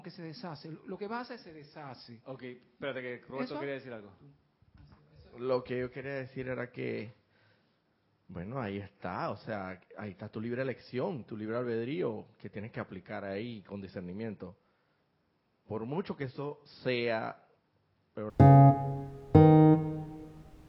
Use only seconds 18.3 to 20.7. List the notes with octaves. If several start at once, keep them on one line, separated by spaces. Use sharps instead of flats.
C#3
D#3